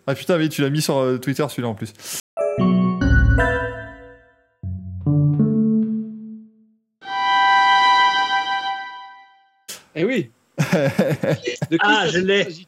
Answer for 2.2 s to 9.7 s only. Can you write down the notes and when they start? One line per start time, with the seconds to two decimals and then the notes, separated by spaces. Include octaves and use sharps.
2.37 G#4 D5 E5
2.58 B2 F#3 C#6
3.01 G#1 C#2 A2 C4 C#4 F#6
3.38 B4 E5 F5 B5 G6 A6
4.63 F#2
5.07 D3
5.40 A3
7.08 G5 B5